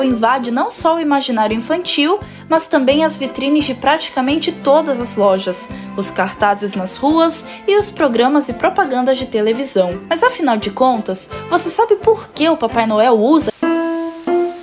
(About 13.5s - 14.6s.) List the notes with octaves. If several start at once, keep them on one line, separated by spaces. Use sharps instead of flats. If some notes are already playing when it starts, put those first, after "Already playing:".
E4
F4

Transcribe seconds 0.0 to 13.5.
invade não só o imaginário infantil, mas também as vitrines de praticamente todas as lojas, os cartazes nas ruas e os programas e propagandas de televisão. Mas afinal de contas, você sabe por que o Papai Noel usa